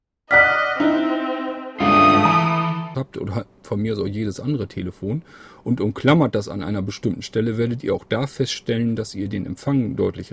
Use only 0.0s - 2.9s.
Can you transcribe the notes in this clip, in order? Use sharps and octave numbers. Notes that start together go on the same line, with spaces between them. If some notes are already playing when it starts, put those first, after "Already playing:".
D5 D#5 F#5 F6 F#6 B6
C4 D#4 E4
C#2 G2 A3 D4 F4 D#6
E3 A5 A#5